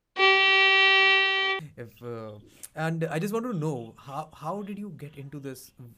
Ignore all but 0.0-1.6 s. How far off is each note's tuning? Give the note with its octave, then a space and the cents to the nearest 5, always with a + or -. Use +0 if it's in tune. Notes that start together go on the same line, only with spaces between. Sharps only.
G4 -25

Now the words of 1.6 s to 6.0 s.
if uh, and I just want to know how how did you get into this